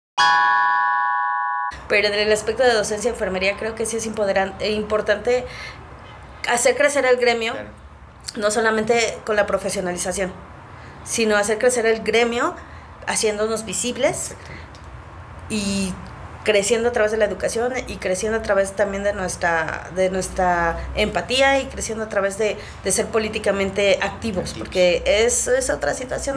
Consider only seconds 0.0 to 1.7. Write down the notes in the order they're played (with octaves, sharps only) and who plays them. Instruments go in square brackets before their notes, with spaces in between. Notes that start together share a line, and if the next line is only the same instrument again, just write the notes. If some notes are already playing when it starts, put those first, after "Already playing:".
[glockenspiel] G#5 B5 C#6 F#6 G#6 A6